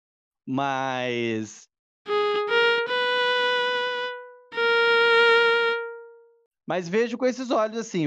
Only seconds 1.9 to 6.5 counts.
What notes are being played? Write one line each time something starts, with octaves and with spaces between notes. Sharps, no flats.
G#4
A#4
B4
A#4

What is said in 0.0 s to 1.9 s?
Mas